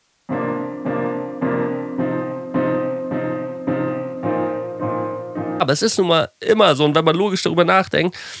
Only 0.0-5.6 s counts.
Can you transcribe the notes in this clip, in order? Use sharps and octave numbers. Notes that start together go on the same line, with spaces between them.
F2 C3 F3 A#3 D4
F2 C3 F3 A#3 D4
F2 C3 F3 A#3 D4
C3 F3 C4 D#4
C3 F3 C4 D#4
C3 F3 C4 D#4
C3 F3 C4 D#4
A#2 F3 C4 D#4
A#2 F3 C4 D#4
A#2 F3 C4 D#4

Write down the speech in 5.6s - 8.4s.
Aber es ist nun mal immer so. Und wenn man logisch darüber nachdenkt,